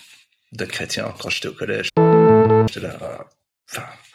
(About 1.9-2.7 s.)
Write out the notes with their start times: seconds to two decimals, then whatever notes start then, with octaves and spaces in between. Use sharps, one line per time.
1.97 E3 A4
2.13 A3
2.29 A2
2.45 A2 A4